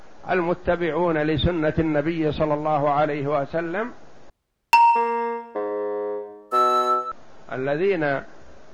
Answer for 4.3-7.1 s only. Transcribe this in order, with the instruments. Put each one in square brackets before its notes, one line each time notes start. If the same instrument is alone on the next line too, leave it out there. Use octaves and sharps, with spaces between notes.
[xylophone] A#5
[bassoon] A#3
G#2
[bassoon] B2 [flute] E6